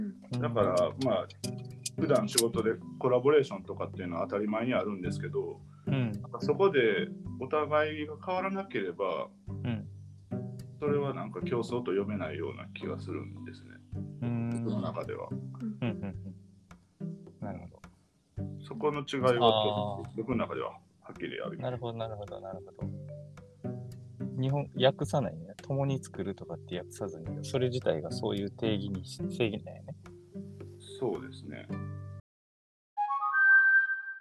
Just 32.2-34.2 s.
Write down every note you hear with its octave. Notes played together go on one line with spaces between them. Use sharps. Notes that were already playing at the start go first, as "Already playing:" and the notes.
G#5
C#6
D#6
G6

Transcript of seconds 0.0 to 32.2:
うん。だからまあ普段仕事でコラボレーションとかっていうのは当たり前にあるんですけどうん。そこでお互いが変わらなければうん。それはなんか競争と読めないような気がするんですね。うん。僕の中では。なるほそこの違いあは僕の中でははっきりある。ど。なるほど、なるほど、なるほど。日本、訳さないね。共に作るとかって訳さずに、それ自体がそういう定義にし、正義だよね。そうですね。